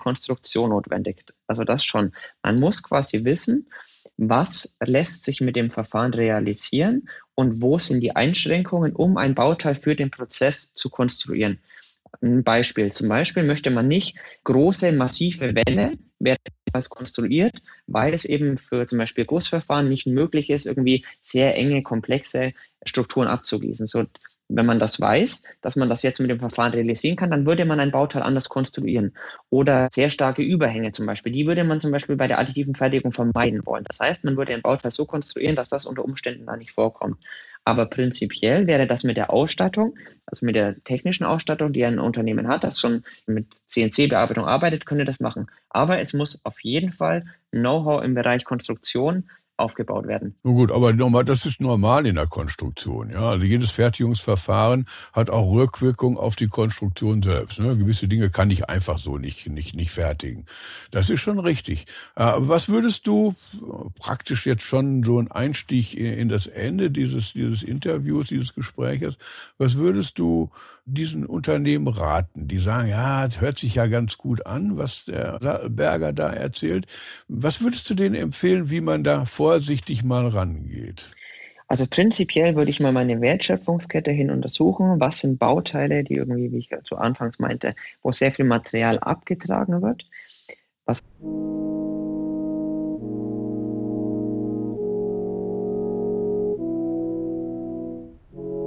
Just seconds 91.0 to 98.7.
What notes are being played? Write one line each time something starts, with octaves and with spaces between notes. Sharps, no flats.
D#3 G#3 B3 D#4
A#2 G#3 D#4
A#2 F#3 A#3 D#4 G#4
B2 F#3 B3 E4
C#3 F#3 C#4 E4 G#4